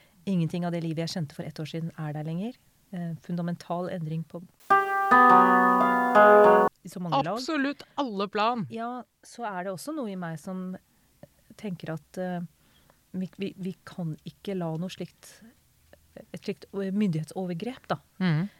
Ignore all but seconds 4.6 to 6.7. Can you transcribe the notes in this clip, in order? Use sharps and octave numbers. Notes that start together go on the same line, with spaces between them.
G4
B3
F#3
F5
G#3
F#3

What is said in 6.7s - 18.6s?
i så mange lag. Absolutt alle plan. Ja, så er det også noe i meg som tenker at uh, vi, vi, vi kan ikke la noe slikt et slikt myndighetsovergrep da, mm.